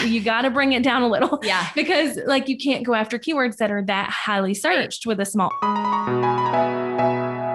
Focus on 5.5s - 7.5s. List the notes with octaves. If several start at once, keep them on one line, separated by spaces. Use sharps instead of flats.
C#6
G#3 B5 D#6
A#5
B5
A#5 C#6
B2
G#5 B5
B5
A#5
B3 E5 G#5
B2 E5 G#5